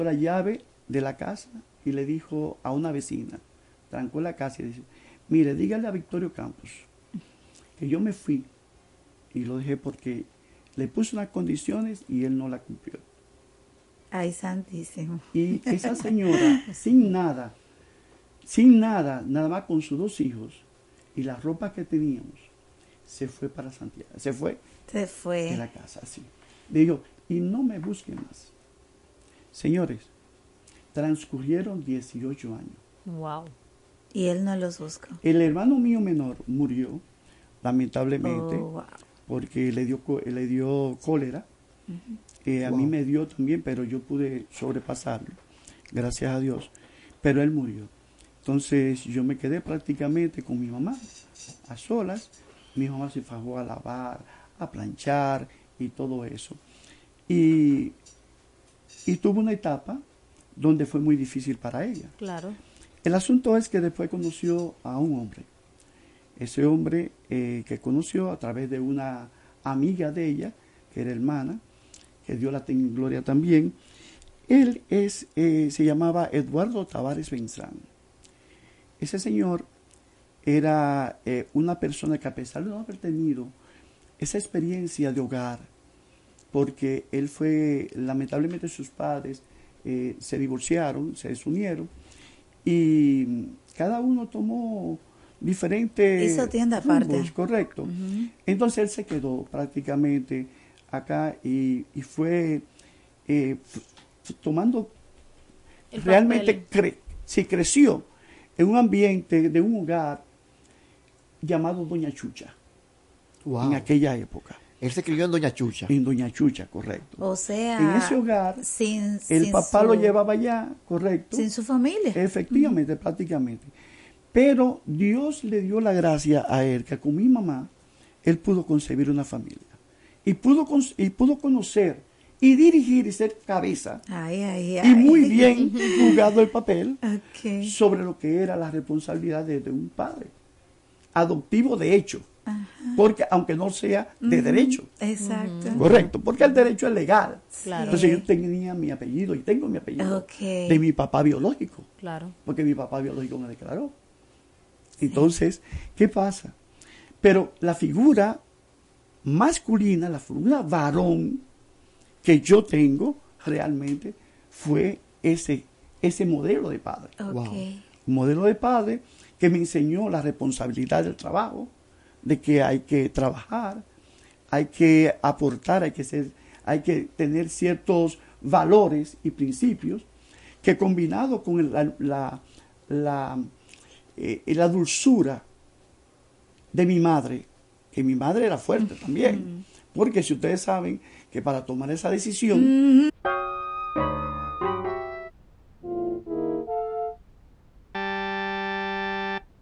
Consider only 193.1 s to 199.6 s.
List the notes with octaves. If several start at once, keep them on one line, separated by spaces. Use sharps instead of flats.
F#4 C#5 F5 G5 D#6 G6
D2 D4 D#4 C5 C#5 B5
G2 F#3 F#4 G4 B5 C6
F#4 G4 E5
E2 A2 F4
D#3 A#3 E4 G#4
A4 F5
G3 A5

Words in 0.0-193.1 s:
la llave de la casa y le dijo a una vecina, trancó la casa y dice, mire, dígale a Victorio Campos que yo me fui y lo dejé porque le puse unas condiciones y él no la cumplió. Ay, santísimo. Y esa señora, sin nada, sin nada, nada más con sus dos hijos y la ropa que teníamos, se fue para Santiago. Se fue Se fue. de la casa, así. Dijo, y no me busquen más. Señores, transcurrieron 18 años. Wow. Y él no los buscó. El hermano mío menor murió, lamentablemente, Oh, wow. porque le dio, co- le dio cólera. Eh, a mí me dio también, pero yo pude sobrepasarlo, gracias a Dios. Pero él murió. Entonces yo me quedé prácticamente con mi mamá, a solas. Mi mamá se fajó a lavar, a planchar y todo eso. Y, y tuvo una etapa donde fue muy difícil para ella. Claro. El asunto es que después conoció a un hombre. Ese hombre eh, que conoció a través de una amiga de ella, que era hermana, que Dios la tenga en gloria también. Él es, eh, se llamaba Eduardo Tavares Benzán. Ese señor era eh, una persona que a pesar de no haber tenido esa experiencia de hogar, porque él fue, lamentablemente sus padres eh, se divorciaron, se desunieron, y cada uno tomó diferentes Hizo tienda aparte. correcto. Entonces él se quedó prácticamente acá y, y fue eh, tomando El realmente cre- sí, creció en un ambiente de un hogar llamado Doña Chucha Wow. en aquella época. Él se crió en Doña Chucha. En Doña Chucha, correcto. O sea, En ese hogar, sin, El sin papá su- lo llevaba allá, correcto. Sin su familia. Efectivamente, prácticamente. Pero Dios le dio la gracia a él que con mi mamá él pudo concebir una familia. Y pudo, con- y pudo conocer y dirigir y ser cabeza. Ay, ay, Y ay. muy bien jugado el papel sobre lo que era la responsabilidad de, de un padre. Adoptivo de hecho. Porque aunque no sea de derecho. Exacto. Correcto, porque el derecho es legal. Claro. Entonces yo tenía mi apellido y tengo mi apellido de mi papá biológico, Claro. porque mi papá biológico me declaró. Entonces, ¿qué pasa? Pero la figura masculina, la figura varón que yo tengo realmente fue ese, ese modelo de padre. Un modelo de padre que me enseñó la responsabilidad del trabajo, de que hay que trabajar, hay que aportar, hay que ser, hay que tener ciertos valores y principios que combinado con el- la, la, la, eh, la dulzura de mi madre, que mi madre era fuerte también, porque si ustedes saben que para tomar esa decisión